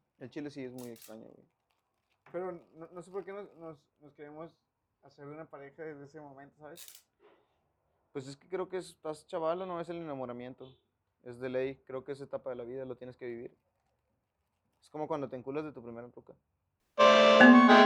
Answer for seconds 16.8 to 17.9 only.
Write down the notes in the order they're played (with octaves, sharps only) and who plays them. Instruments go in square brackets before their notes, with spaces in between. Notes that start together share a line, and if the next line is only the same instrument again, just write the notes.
[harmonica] A3 C5 D5
[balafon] A#3 B3
[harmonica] C#6
G#3 A3 G5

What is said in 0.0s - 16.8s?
El chile sí es muy extraño, güey. Pero no, no sé por qué nos, nos, nos queremos hacer una pareja desde ese momento, ¿sabes? Pues es que creo que es- estás chaval, no es el enamoramiento. Es de ley. Creo que esa etapa de la vida lo tienes que vivir. Es como cuando te enculas de tu primera truca.